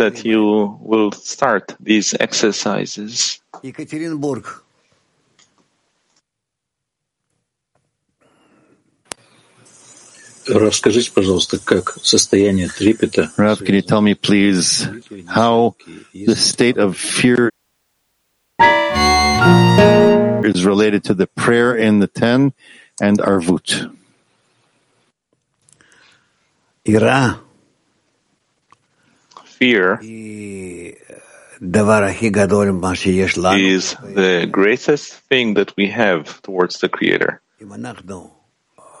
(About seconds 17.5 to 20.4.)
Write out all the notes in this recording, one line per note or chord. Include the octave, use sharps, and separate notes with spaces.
E4 D5 A#5 G#6 B6
D2 F#4 C7
A#2 F3 A#5 F6
G#3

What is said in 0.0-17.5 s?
that you will start these exercises. Ekaterinburg. Rav, can you tell me, please, how the state of fear